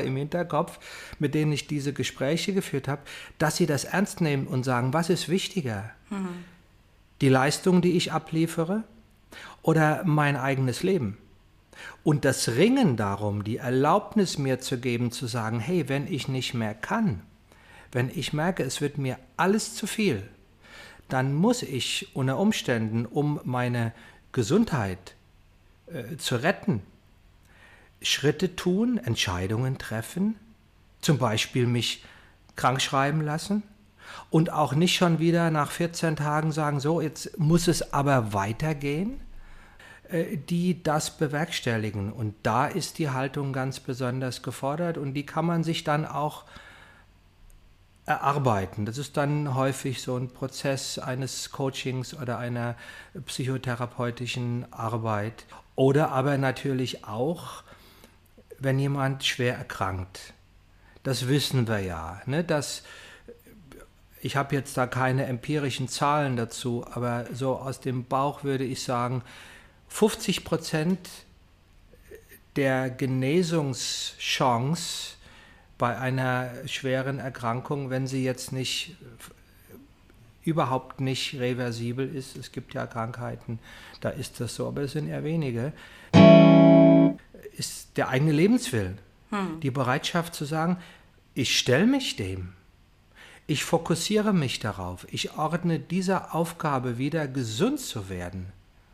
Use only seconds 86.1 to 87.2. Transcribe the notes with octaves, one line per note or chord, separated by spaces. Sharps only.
E3 G3 A3 C#4 E4